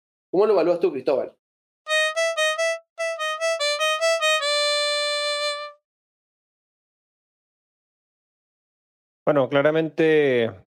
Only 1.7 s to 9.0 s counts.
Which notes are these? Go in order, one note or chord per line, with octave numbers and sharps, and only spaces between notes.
D#5
E5
D#5
E5
E5
D#5
E5
D5
D#5
E5
D#5
D5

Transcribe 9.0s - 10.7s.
Bueno, claramente